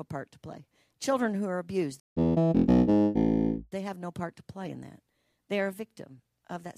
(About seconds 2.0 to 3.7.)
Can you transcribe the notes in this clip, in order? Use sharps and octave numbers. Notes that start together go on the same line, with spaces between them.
E2
E3
F1
B1
G#2
A1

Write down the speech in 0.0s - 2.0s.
part to play. Children who are abused,